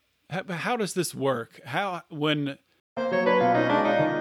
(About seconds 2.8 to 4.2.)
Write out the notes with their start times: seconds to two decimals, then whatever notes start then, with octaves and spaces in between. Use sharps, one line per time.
2.97 A#3 C5
3.11 F#3 C#5
3.26 D4 B4
3.41 B2 F4
3.55 C#4 D#4
3.69 G#3 D4
3.84 D#4 F4
3.99 D#3